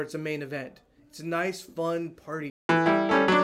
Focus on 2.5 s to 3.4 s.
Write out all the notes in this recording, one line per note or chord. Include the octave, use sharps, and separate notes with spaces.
E3
G3 E4
G3 C#4 A4
F#3 D4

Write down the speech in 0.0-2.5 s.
it's a main event. It's a nice, fun party